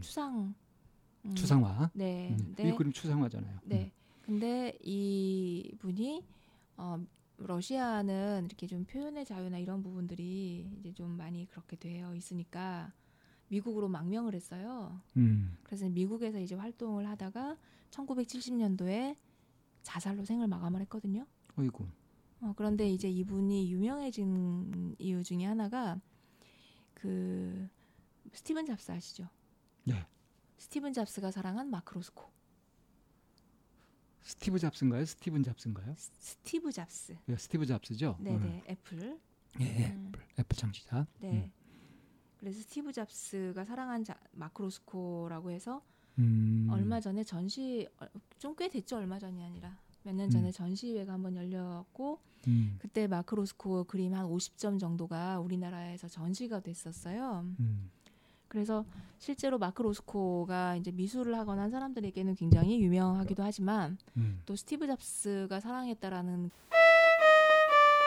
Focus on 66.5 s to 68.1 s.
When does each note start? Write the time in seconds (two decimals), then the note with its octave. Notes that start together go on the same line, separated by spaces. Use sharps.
66.74 E5
67.21 D#5
67.70 D5